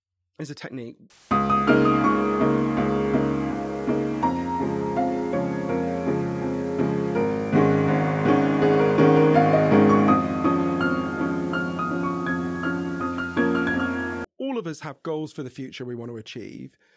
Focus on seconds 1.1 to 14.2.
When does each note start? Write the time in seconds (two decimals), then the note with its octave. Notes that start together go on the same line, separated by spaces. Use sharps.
1.31 C#2 D#6
1.50 D#6
1.67 C#3 A#3 D#4 F6
1.85 D#6
2.04 C#2 C#6
2.41 C#3 A#3 D#4
2.77 C#2
3.13 C#3 A#3 D#4
3.50 C#2
3.87 C#3 A#3 D#4
4.23 F2 A#5
4.60 C#3 F3 G#3
4.96 F2 F5
5.33 C#3 F3 G#3 C#5
5.69 F2 A#4
6.06 C#3 F3 G#3
6.42 F2
6.79 C#3 F3 G#3
7.15 G#1 A#4
7.52 G#2 D#3 G#3 C#4
7.88 G#1
8.25 G#2 D#3 G#3 C#4
8.62 G#1 G#4
8.79 A#4
8.98 G#2 D#3 G#3 C#4 A#4
9.16 A#4
9.34 G#1 F5
9.53 D#5
9.71 G#2 D#3 G#3 C#4 A#4
9.89 C#6
10.07 F2 D#6
10.44 F3 C#4 D#6
10.80 F2 F6
11.18 F3 C#4
11.53 F2 F6
11.79 D#6
11.90 F3 C#4
12.03 C#6
12.26 F2 G#6
12.63 F3 C#4 F6
13.00 F2 D#6
13.18 F6
13.36 F3 A#3 C#4 G#6
13.55 F6
13.67 G#6
13.73 F2
13.80 F6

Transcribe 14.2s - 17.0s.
All of us have goals for the future we want to achieve